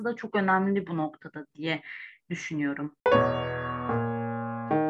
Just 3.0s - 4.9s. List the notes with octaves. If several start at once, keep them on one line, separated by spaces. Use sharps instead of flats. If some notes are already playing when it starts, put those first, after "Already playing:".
B4
E2 B2 C#5
A#2
D#3